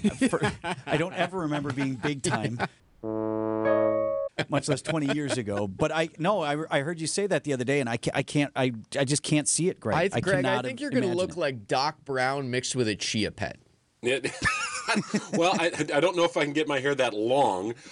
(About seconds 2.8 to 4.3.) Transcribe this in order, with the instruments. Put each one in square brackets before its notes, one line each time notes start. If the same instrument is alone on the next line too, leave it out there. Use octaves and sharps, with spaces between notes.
[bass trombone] A2
[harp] C#5 D#5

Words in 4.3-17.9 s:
much less 20 years ago. But I no, I, I heard you say that the other day, and I can't, I can't, I, I just can't see it, Greg. I, I Greg, I think you're going to look it. like Doc Brown mixed with a chia pet. It, well, I, I don't know if I can get my hair that long.